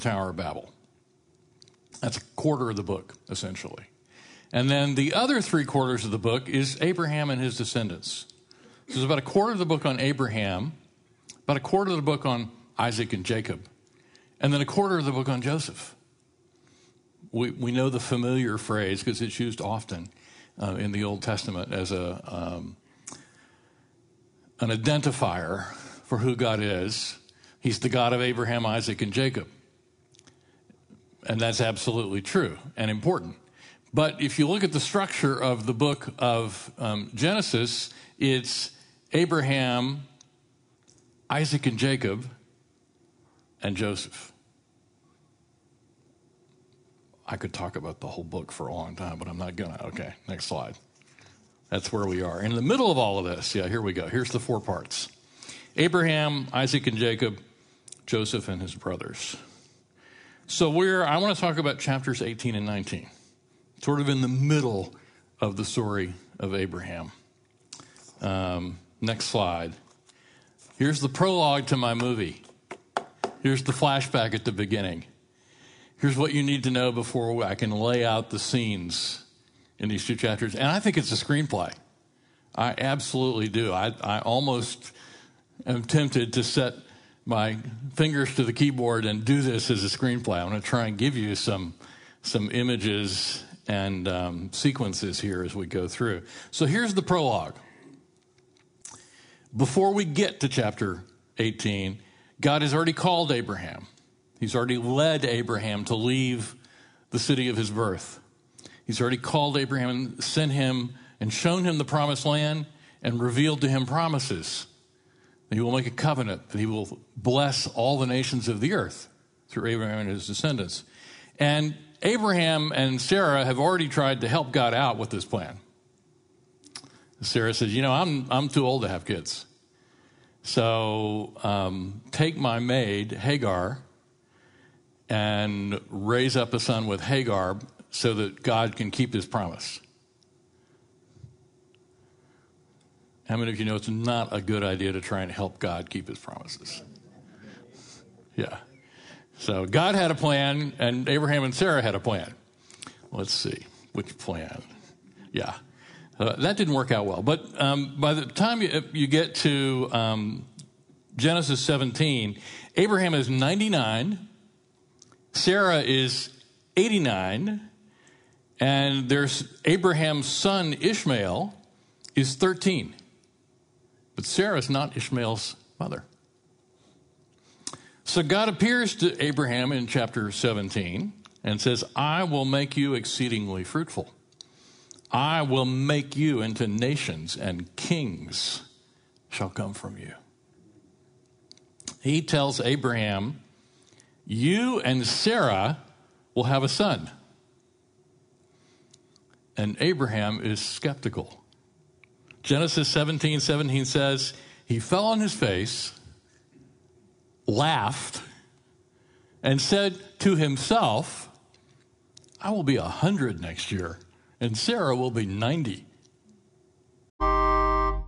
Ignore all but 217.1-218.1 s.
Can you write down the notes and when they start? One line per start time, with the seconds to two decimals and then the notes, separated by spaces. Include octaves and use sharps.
217.20 G1 D#4 G4 C6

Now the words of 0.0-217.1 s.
Tower of Babel. That's a quarter of the book, essentially. And then the other three quarters of the book is Abraham and his descendants. So there's about a quarter of the book on Abraham, about a quarter of the book on Isaac and Jacob, and then a quarter of the book on Joseph we, we know the familiar phrase because it's used often uh, in the Old Testament as a um, an identifier for who God is. He's the God of Abraham, Isaac, and Jacob. And that's absolutely true and important. But if you look at the structure of the book of um, Genesis, it's Abraham, Isaac, and Jacob, and Joseph. I could talk about the whole book for a long time, but I'm not gonna. Okay, next slide. That's where we are. In the middle of all of this, yeah, here we go. Here's the four parts Abraham, Isaac, and Jacob, Joseph, and his brothers. So we're, I want to talk about chapters 18 and 19, sort of in the middle of the story of Abraham. Um, next slide. Here's the prologue to my movie. Here's the flashback at the beginning. Here's what you need to know before I can lay out the scenes in these two chapters. And I think it's a screenplay. I absolutely do. I, I almost am tempted to set my fingers to the keyboard and do this as a screenplay. I'm going to try and give you some some images and um, sequences here as we go through. So here's the prologue. Before we get to chapter 18, God has already called Abraham. He's already led Abraham to leave the city of his birth. He's already called Abraham and sent him and shown him the promised land and revealed to him promises. That he will make a covenant, that he will bless all the nations of the earth through Abraham and his descendants. And Abraham and Sarah have already tried to help God out with this plan. Sarah says, You know, I'm, I'm too old to have kids. So um, take my maid, Hagar, and raise up a son with Hagar so that God can keep his promise. How many of you know it's not a good idea to try and help God keep his promises? Yeah. So God had a plan, and Abraham and Sarah had a plan. Let's see, which plan? Yeah. Uh, that didn't work out well. But um, by the time you, you get to um, Genesis 17, Abraham is 99, Sarah is 89, and there's Abraham's son Ishmael is 13. But Sarah is not Ishmael's mother. So God appears to Abraham in chapter 17 and says, I will make you exceedingly fruitful. I will make you into nations, and kings shall come from you. He tells Abraham, You and Sarah will have a son. And Abraham is skeptical. Genesis 17 17 says, He fell on his face, laughed, and said to himself, I will be a hundred next year, and Sarah will be 90.